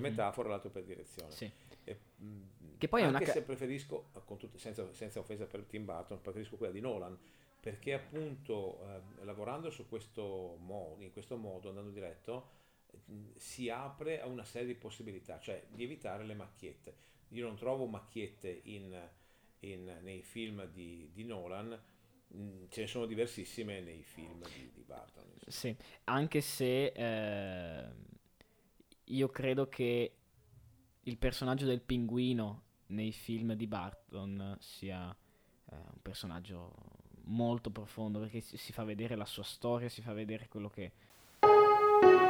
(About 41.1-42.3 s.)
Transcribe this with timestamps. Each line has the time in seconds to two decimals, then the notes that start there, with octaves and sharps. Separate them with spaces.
41.43 G#4
42.02 F#4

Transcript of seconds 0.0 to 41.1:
metafora, l'altro per direzione. Sì. E, Che poi è anche una se preferisco, con tutte- senza, senza offesa per Tim Burton, preferisco quella di Nolan, perché appunto eh, lavorando su questo modo, in questo modo, andando diretto, mh, si apre a una serie di possibilità, cioè di evitare le macchiette. Io non trovo macchiette in, in- nei film di, di Nolan, mh, ce ne sono diversissime nei film di, di Burton. insomma. Sì, anche se eh, io credo che il personaggio del pinguino nei film di Barton sia eh, un personaggio molto profondo perché si, si fa vedere la sua storia, si fa vedere quello che,